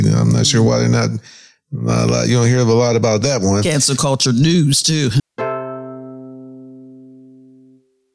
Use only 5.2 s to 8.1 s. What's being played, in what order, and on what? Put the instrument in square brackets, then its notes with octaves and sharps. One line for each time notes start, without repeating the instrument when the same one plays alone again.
[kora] C3 A4 C5